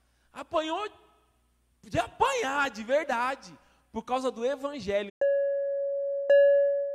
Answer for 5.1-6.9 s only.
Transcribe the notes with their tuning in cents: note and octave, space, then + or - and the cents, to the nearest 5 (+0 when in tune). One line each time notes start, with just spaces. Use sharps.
C#5 +15
C#5 +30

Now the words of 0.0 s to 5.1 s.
Apanhou de apanhar, de verdade. por causa do evangelho.